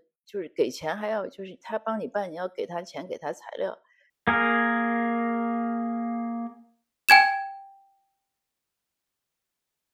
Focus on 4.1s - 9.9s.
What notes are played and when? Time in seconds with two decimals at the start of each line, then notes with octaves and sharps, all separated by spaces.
4.27 A#3 G#4 A#4
7.09 G5 G#5 G#6 E7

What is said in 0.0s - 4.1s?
就是给钱还要，就是她帮你办，你要给她钱，给她材料，